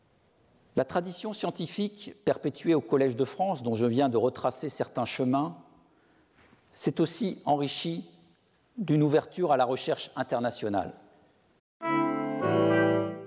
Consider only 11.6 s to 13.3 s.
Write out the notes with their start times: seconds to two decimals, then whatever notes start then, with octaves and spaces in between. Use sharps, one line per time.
11.82 D3 A3 C4 E4
12.40 A2 E3 G3 F#4
12.69 G4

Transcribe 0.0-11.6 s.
La tradition scientifique perpétuée au Collège de France, dont je viens de retracer certains chemins, s'est aussi enrichie d'une ouverture à la recherche internationale.